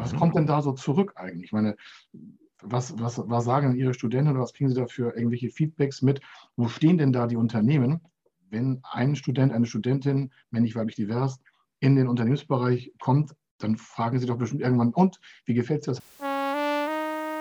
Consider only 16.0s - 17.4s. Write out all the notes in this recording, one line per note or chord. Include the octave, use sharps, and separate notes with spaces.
C#4
D4
D#4